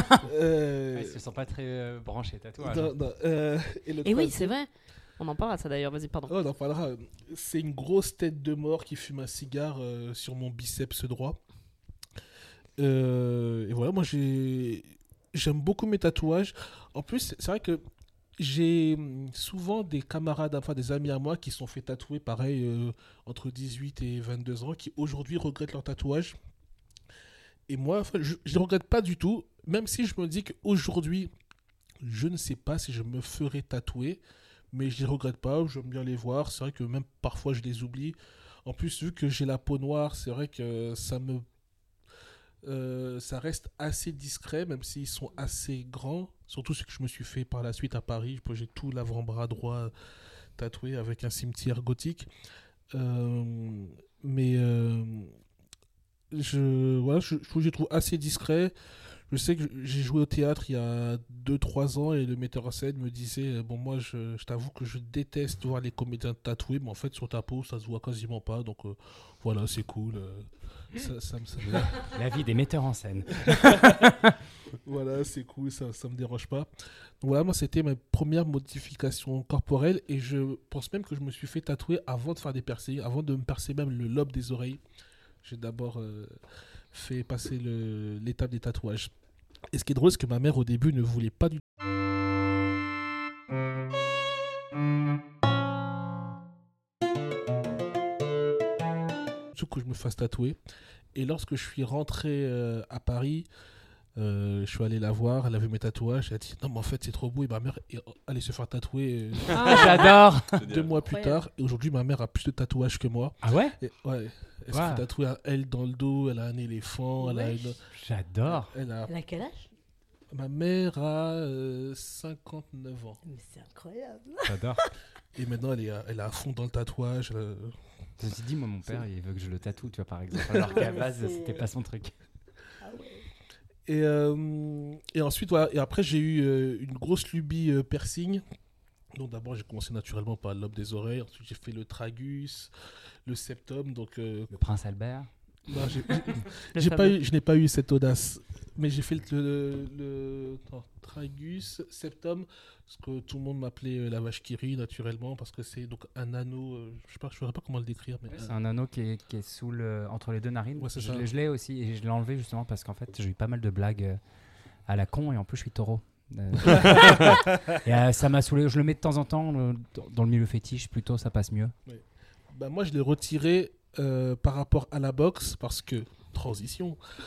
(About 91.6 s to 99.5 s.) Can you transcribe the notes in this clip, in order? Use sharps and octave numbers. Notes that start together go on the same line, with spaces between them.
G2 D4 C6 E6
C3
C#5
D3
A#2 F3 C#4
F4
D3
C#5
B2
D#2
F3
F4
D3
E4
E3
D4
D5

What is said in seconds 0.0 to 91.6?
Euh, Ils se sont pas très euh, branchés tatouage. non, non, euh, et le Et oui, c'est vrai. On en parlera ça d'ailleurs. Vas-y, pardon. Oh, on en parlera. C'est une grosse tête de mort qui fume un cigare euh, sur mon biceps droit. Euh, et voilà, moi j'ai j'aime beaucoup mes tatouages. En plus, c'est vrai que j'ai hum, souvent des camarades, enfin des amis à moi qui sont fait tatouer pareil euh, entre 18 et 22 ans, qui aujourd'hui regrettent leur tatouage. Et moi, je ne regrette pas du tout, même si je me dis qu'aujourd'hui, je ne sais pas si je me ferai tatouer mais je les regrette pas, j'aime bien les voir, c'est vrai que même parfois je les oublie. En plus, vu que j'ai la peau noire, c'est vrai que ça me... euh, ça reste assez discret, même s'ils sont assez grands. Surtout ce que je me suis fait par la suite à Paris. J'ai tout l'avant-bras droit tatoué avec un cimetière gothique. Euh, mais euh, je, voilà, je, je, je les trouve assez discrets. Je sais que j'ai joué au théâtre il y a 2-3 ans et le metteur en scène me disait Bon, moi, je, je t'avoue que je déteste voir les comédiens tatoués, mais en fait, sur ta peau, ça se voit quasiment pas. Donc euh, voilà, c'est cool. euh, ça, ça me, ça me- La vie des metteurs en scène. voilà, c'est cool, ça, ça me dérange pas. Donc voilà, moi, c'était ma première modification corporelle et je pense même que je me suis fait tatouer avant de faire des piercings, avant de me percer même le lobe des oreilles. J'ai d'abord euh, fait passer le- l'étape des tatouages. Et ce qui est drôle, c'est que ma mère, au début, ne voulait pas du